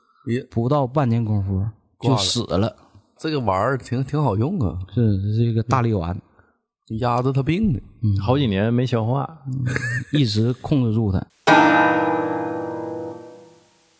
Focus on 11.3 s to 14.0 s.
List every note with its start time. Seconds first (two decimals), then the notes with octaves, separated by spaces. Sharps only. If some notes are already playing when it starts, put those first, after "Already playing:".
11.47 G2 A#2 E3 A#3 D4 D#4